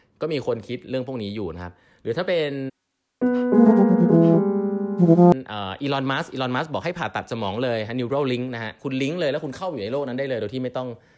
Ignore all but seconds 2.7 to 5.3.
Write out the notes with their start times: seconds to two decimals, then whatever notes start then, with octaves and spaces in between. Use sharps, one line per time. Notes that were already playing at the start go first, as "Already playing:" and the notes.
3.21 B3
3.52 G#3 A#3
3.66 A3 A#3
3.77 G3
3.88 F#3
3.99 F3
4.09 E3 G#3
4.32 G3
4.98 F3
5.07 E3
5.16 F3